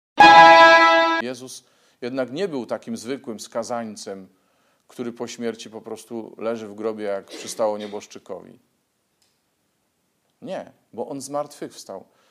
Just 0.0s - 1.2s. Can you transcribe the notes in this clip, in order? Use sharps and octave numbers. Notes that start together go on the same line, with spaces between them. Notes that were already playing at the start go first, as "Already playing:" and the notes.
E4 G#5